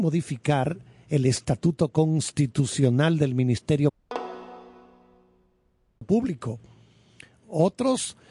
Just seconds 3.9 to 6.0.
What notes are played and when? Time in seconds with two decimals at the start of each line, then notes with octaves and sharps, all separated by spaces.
4.11 F#3 B3